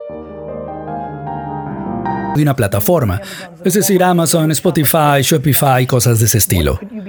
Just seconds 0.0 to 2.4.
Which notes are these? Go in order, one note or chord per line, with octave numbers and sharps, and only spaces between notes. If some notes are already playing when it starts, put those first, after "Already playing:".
Already playing: A#4 D5
D#2
D#3 G#3
D#2 C5 D#5
D#3 G#3 D#5 G5
D#2 F5 G#5
D3 G#3
D#2 G5 A#5
D3 G#3
C2
A#2 F3 A#3
C2 G5 A#5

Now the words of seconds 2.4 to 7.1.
de una plataforma, es decir, Amazon, Spotify, Shopify, cosas de ese estilo.